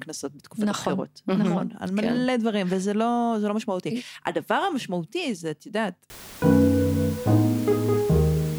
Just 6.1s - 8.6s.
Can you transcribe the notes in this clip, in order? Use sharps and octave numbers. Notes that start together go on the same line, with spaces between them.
F#2 D#3 A3 C#4 B4
A2 G#3 B3 D#4
G#4
G#4
D#2 D#3 G#3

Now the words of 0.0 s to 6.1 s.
קנסות בתקופת נכון, הבחירות. נכון, נכון, על כן. מלא דברים, וזה לא, לא משמעותי. הדבר המשמעותי זה, את יודעת,